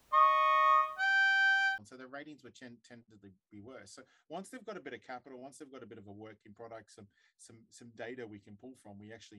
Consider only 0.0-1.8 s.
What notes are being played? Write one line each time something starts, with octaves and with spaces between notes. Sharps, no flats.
D#5 C#6
G5